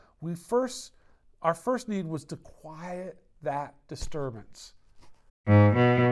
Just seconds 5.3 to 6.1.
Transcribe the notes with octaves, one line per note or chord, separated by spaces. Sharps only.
G#2
B2